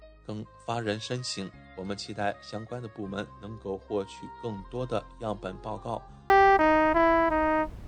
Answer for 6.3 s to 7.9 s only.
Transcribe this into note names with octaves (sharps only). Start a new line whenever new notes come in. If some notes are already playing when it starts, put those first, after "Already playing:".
Already playing: G4
D#4
E4
D#4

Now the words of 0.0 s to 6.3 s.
更发人深省。我们期待相关的部门能够获取更多的样本报告，